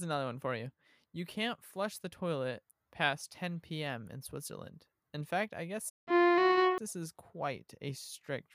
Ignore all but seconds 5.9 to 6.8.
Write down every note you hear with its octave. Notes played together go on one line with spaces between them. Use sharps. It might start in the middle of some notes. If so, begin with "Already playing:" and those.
F4
F#4